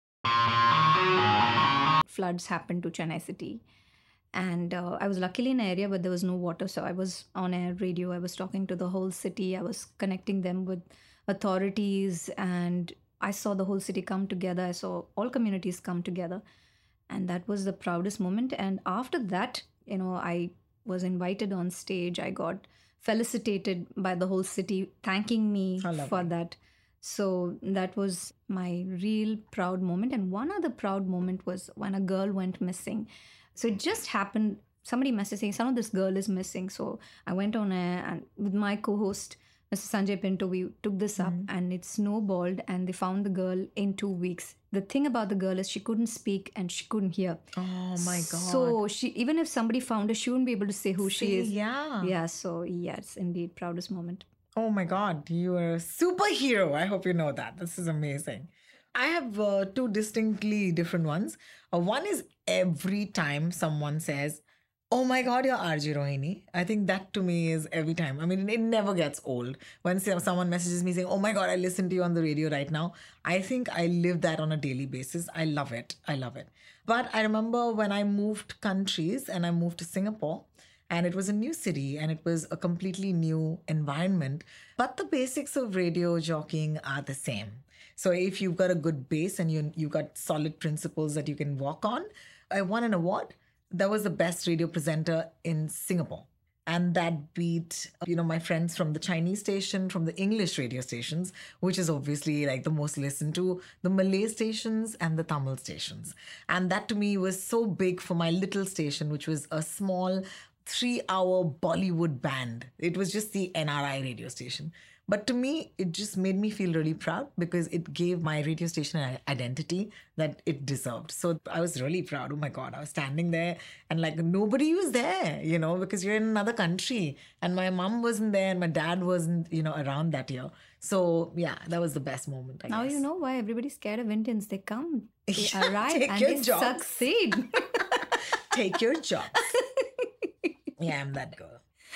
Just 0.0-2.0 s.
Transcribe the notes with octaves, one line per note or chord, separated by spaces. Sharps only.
A#2
A#2
D#3
F#3
G#2
A#2
D#3
C#3
D#3